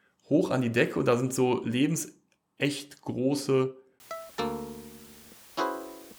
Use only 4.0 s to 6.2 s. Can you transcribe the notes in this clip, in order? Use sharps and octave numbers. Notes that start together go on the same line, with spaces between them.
E5
D2 A#3 A4 A5
C#4 E4 F#4 G#4 B4 C5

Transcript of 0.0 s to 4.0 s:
hoch an die Decke und da sind so lebensecht große